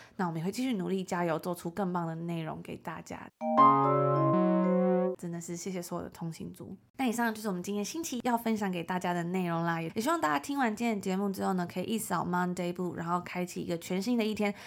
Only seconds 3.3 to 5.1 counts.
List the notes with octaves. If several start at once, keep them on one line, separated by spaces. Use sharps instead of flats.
A#3 D#5 G5
C#3 G#5 A#5 C6 D#6
F#4 D5 E6
E4 D#5
F#3
F#4 C5